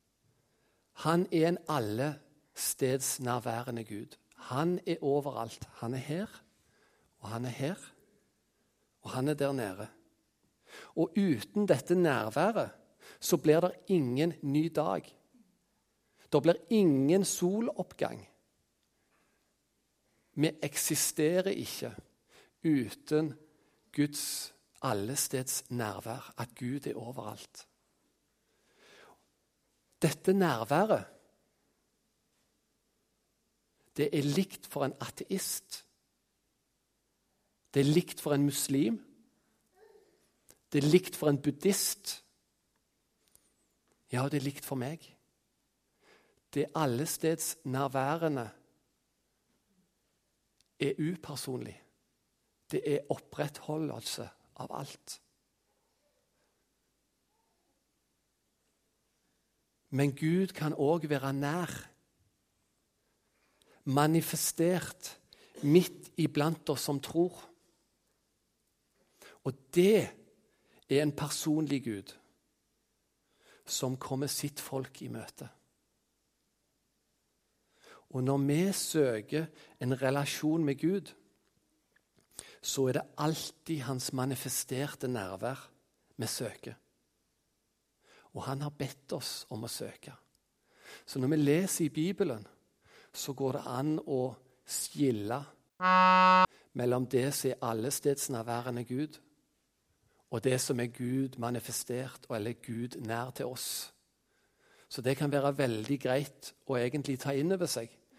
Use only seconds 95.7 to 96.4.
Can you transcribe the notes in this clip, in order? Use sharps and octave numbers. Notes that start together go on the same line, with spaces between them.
F#3